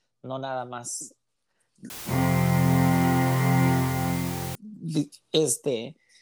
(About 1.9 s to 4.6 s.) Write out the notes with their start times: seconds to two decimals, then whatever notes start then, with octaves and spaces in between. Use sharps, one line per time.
2.06 F2 C3